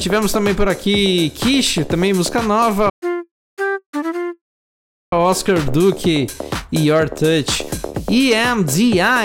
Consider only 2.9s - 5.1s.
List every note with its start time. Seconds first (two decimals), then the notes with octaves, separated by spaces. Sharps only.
3.03 F4
3.58 G4
3.94 D4
4.03 E4
4.13 F4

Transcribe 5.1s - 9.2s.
Oscar Duke e Your Touch. EMDI